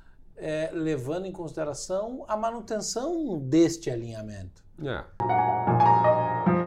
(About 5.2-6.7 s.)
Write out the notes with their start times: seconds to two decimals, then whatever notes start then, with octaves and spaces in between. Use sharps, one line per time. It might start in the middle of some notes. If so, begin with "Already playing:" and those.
Already playing: A#2 F#3 G#5 A#5
5.29 F#5
5.38 G#5
5.48 F#5
5.67 A#2 F3 G#5
5.80 G#5
5.86 A#5
6.04 D#5
6.46 F3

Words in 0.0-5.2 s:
é, levando em consideração a manutenção deste alinhamento. É.